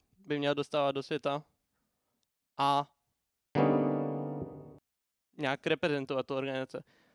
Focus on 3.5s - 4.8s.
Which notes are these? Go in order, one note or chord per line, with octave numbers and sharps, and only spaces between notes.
D3 G3 A#3 B3 C#4 D#4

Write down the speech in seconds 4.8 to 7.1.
nějak reprezentovat tu organizace.